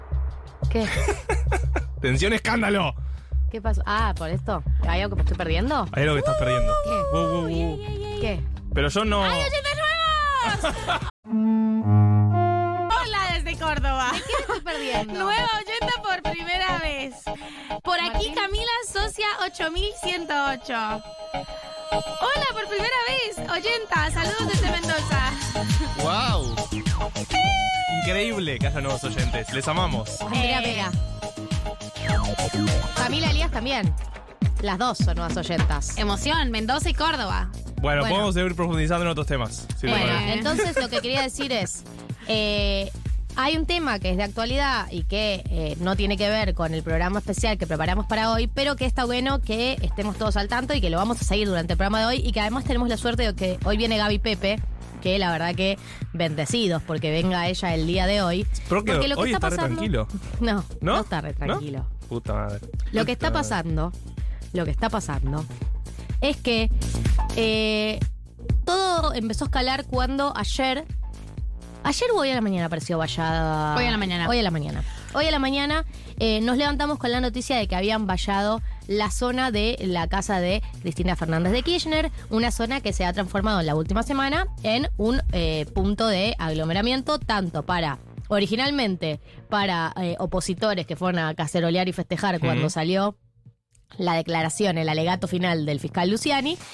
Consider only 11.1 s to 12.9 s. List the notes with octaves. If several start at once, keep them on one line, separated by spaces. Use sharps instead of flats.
A3
G#2
F4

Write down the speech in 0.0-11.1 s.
¿Qué? ¡Tensión, escándalo! ¿Qué pasó? Ah, ¿por esto? ¿Hay algo que estoy perdiendo? Ahí es lo que estás perdiendo. ¿Qué? Uh, uh, uh. ¿Qué? Pero yo no. ¡Ay, oyentes nuevos!